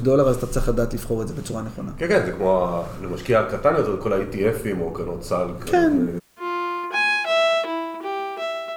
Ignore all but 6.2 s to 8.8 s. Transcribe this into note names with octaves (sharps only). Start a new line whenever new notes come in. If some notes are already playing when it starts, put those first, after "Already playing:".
F4
G#5
E5
E4
G4
E5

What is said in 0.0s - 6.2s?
דולר, אז אתה צריך לדעת לבחור את זה בצורה נכונה. כן, כן, זה כמו למשקיע הקטן יותר, כל ה-ETFים או קרנות סל. כן,